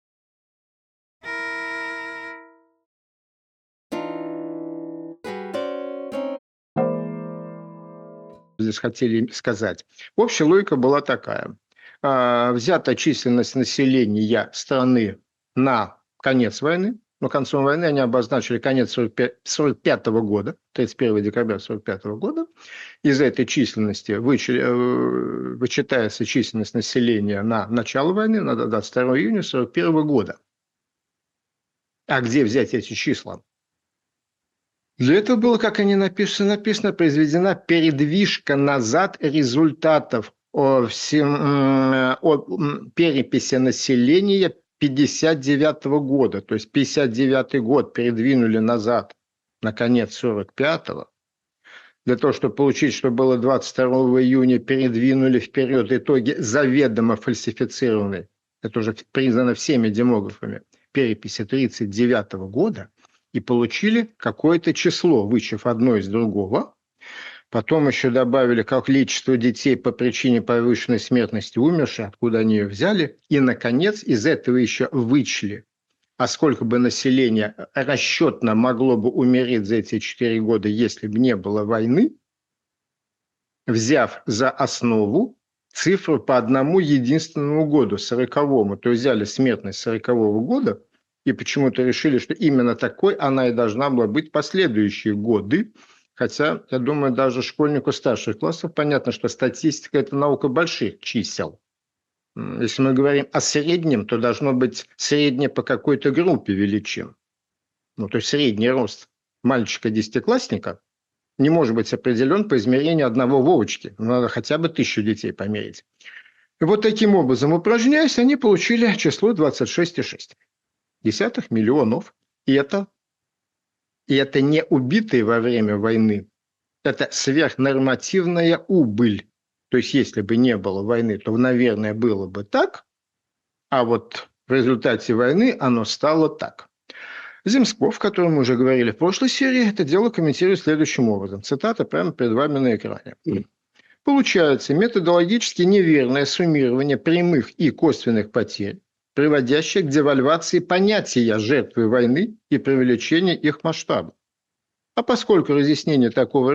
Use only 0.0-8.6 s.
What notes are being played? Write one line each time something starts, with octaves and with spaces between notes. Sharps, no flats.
E4 A#4
E3 D4 D#4 F4
G3 F#4 G#4 B4
C#4 F#4 C5 D5
C4 C#4 D#4
E3 G#3 A#3 A#4 C5 D5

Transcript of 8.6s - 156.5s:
здесь хотели сказать. Общая логика была такая– взята численность населения страны на конец войны, но концом войны они обозначили конец 1945 года, 31 декабря 1945 года. Из этой численности э, вычитается численность населения на начало войны, на 22 июня 1941 года. А где взять эти числа? Для этого было, как они написано, написано, произведена передвижка назад результатов о, всем, о переписи населения 59 -го года. То есть 59 год передвинули назад на конец 45-го. Для того, чтобы получить, что было 22 июня, передвинули вперед итоги заведомо фальсифицированной, это уже признано всеми демографами, переписи 39 года, и получили какое-то число, вычев одно из другого, Потом еще добавили количество детей по причине повышенной смертности умерших, откуда они ее взяли. И, наконец, из этого еще вычли, а сколько бы населения расчетно могло бы умереть за эти четыре года, если бы не было войны, взяв за основу цифру по одному единственному году, сороковому. То есть взяли смертность сорокового года и почему-то решили, что именно такой она и должна была быть последующие годы, Хотя, я думаю, даже школьнику старших классов понятно, что статистика– это наука больших чисел. Если мы говорим о среднем, то должно быть среднее по какой-то группе величин. Ну, то есть средний рост мальчика-десятиклассника не может быть определен по измерению одного Вовочки. Надо хотя бы тысячу детей померить. И вот таким образом, упражняясь, они получили число 26,6 десятых миллионов. И это и это не убитые во время войны, это сверхнормативная убыль. То есть, если бы не было войны, то, наверное, было бы так, а вот в результате войны оно стало так. Земсков, о котором мы уже говорили в прошлой серии, это дело комментирует следующим образом. Цитата прямо перед вами на экране. Получается методологически неверное суммирование прямых и косвенных потерь приводящее к девальвации понятия жертвы войны и привлечения их масштаба. А поскольку разъяснение такого